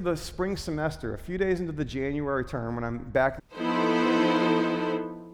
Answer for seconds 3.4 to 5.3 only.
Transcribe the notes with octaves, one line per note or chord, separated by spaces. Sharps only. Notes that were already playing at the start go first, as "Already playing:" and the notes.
F3 B3 D#4 E4 A4 C5